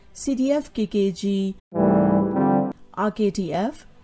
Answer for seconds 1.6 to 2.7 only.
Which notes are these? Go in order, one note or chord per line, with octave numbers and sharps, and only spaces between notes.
C2 G#2 E3 G3 A3
D3 F3 G3 C4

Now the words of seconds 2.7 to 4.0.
RKTF